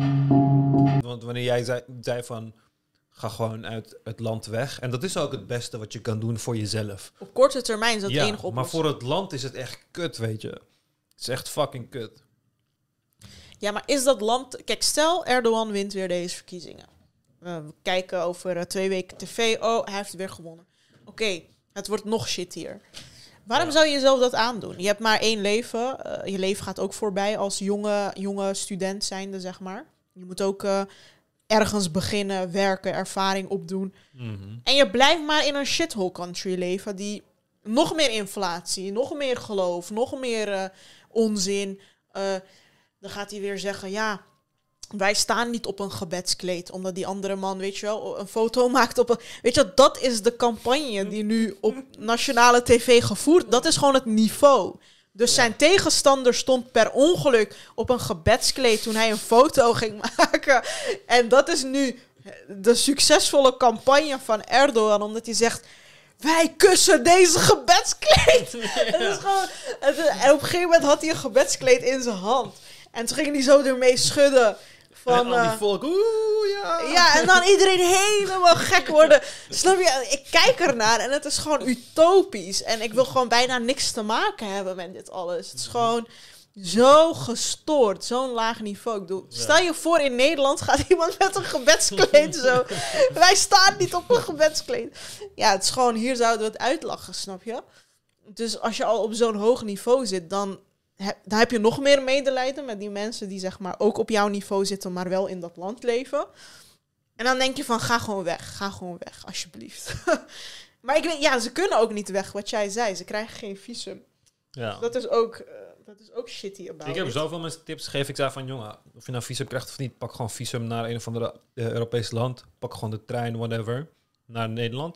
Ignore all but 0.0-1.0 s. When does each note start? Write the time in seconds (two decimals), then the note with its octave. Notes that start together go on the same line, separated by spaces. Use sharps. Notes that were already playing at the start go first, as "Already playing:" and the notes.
Already playing: C#3
0.31 C#3
0.74 C#3